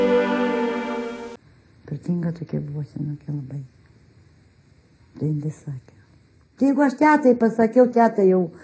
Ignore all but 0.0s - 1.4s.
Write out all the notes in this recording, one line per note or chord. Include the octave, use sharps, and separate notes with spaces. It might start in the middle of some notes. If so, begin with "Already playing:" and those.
Already playing: G3 B3 D4 B4
A#3 A#4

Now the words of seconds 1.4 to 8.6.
Turtinga tokia buvo senokė labai. Tai indai sakė. Tai jeigu aš tetai pasakiau, tetai jau